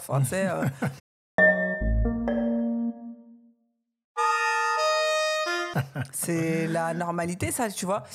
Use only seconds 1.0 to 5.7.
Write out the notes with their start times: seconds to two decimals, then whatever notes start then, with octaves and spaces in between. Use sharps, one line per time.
1.38 F#3 D#5
1.81 A1
2.05 A#3
2.28 D5
4.18 A#4 A5 D#6
4.78 D#5
5.46 F4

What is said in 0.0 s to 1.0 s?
Enfin, tu sais, euh,